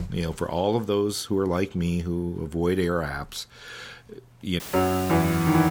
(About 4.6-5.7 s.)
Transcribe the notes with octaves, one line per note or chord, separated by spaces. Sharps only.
F#2 F#3
E2 E3
D#3
E3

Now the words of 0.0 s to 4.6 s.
you know for all of those who are like me who avoid air apps you